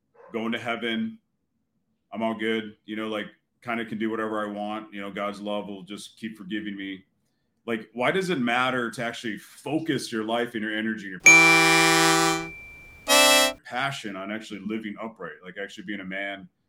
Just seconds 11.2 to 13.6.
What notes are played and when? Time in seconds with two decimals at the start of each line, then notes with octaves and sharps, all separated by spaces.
11.26 E3 G4 D7
13.09 C4 D4 E5